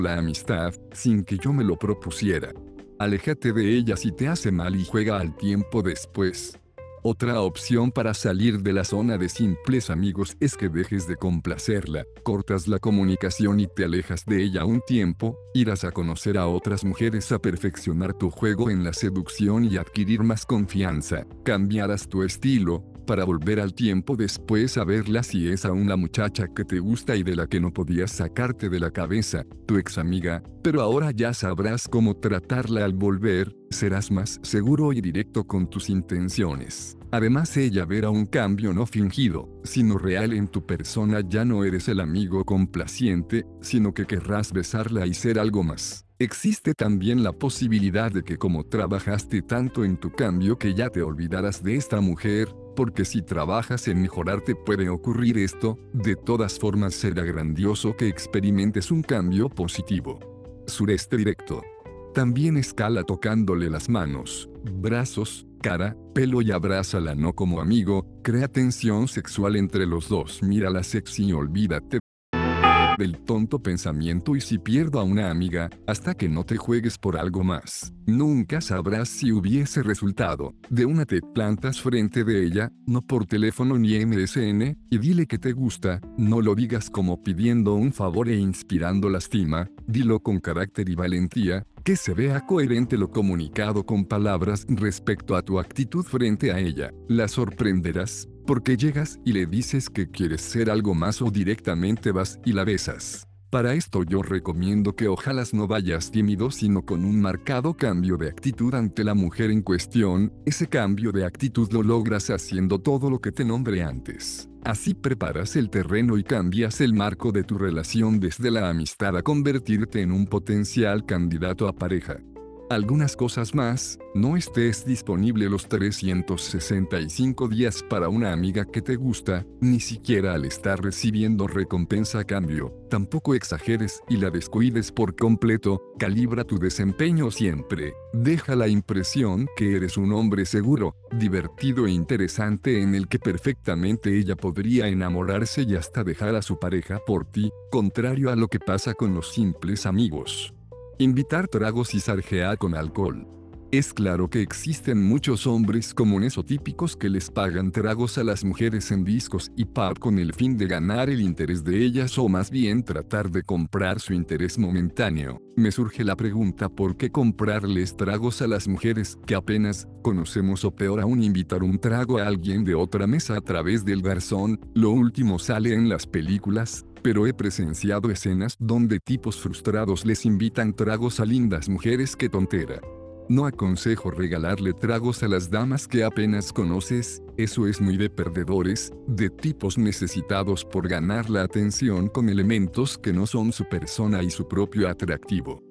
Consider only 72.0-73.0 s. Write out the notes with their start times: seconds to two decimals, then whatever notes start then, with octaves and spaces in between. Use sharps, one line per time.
72.33 E2 B2 A4
72.64 G#4 G5